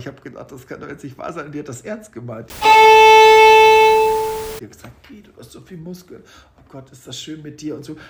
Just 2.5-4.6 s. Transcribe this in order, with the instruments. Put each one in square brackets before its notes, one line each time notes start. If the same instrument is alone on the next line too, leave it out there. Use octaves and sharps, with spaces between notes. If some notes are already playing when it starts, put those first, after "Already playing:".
[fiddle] A4